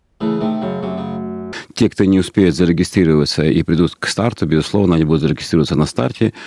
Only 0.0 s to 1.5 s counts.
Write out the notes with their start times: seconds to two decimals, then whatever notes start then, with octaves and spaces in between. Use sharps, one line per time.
0.21 C#3 E3 A3
0.41 C3 D#3 A3
0.62 F#2 C#3
0.82 F#2 C3
0.98 C#3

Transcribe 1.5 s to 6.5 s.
Те, кто не успеет зарегистрироваться и придут к старту, безусловно, они будут зарегистрироваться на старте